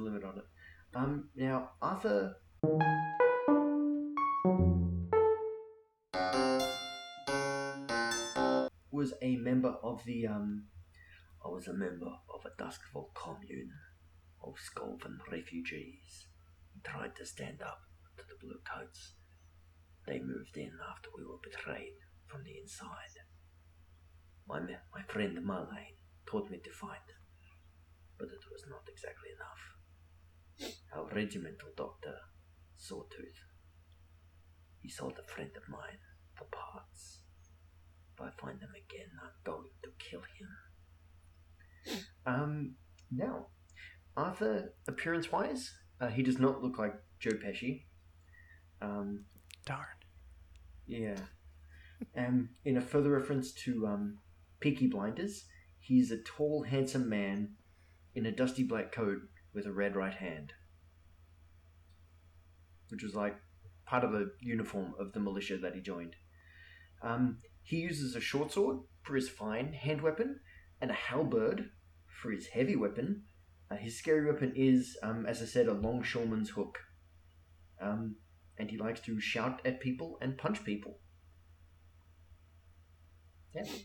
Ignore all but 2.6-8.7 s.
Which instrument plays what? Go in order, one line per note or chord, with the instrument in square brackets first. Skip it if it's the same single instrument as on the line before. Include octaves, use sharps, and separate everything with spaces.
[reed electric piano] D#3
G#5
B4
D4
C#6
F#3
F2
A4
[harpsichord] F#2
C3
F5
C#3
A#2
A5
C2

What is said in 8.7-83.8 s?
was a member of the um, I was a member of a Duskwall commune of Skovlan refugees. He tried to stand up to the Blue Coats. They moved in after we were betrayed from the inside. My my friend Marlene taught me to fight, but it was not exactly enough. Our regimental doctor, Sawtooth, He sold a friend of mine the parts. If I find them again, I'm going to kill him. Um, now, Arthur, appearance wise, uh, he does not look like Joe Pesci. Um, Darn. yeah. And in a further reference to um, Peaky Blinders, he's a tall, handsome man in a dusty black coat with a red right hand. Which was like part of the uniform of the militia that he joined. Um, he uses a short sword for his fine hand weapon and a halberd for his heavy weapon. Uh, his scary weapon is, um, as I said, a longshoreman's hook. Um, and he likes to shout at people and punch people. Yeah,